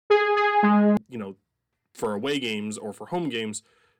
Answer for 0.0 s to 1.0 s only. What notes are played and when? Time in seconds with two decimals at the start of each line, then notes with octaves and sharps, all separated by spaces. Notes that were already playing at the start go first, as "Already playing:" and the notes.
0.10 G#4
0.36 G#4
0.63 G#3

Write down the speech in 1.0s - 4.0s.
you know, for away games or for home games